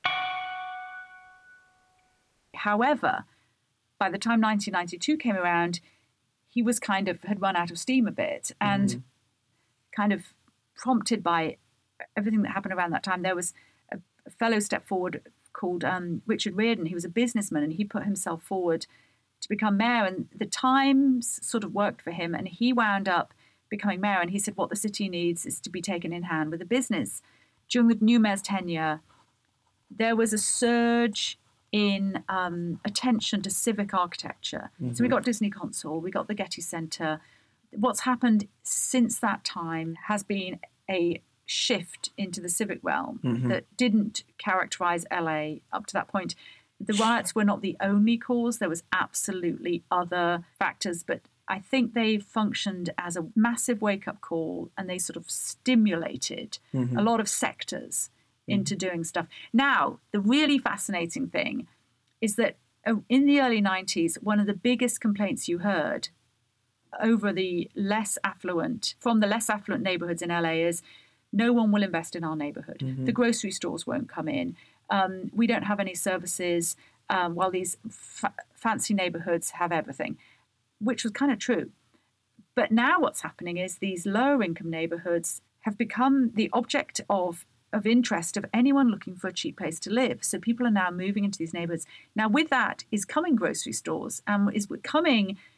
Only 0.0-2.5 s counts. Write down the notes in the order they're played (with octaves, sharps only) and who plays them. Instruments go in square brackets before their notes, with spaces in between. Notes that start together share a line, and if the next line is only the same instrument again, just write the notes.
[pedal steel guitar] F#5 C#6 D6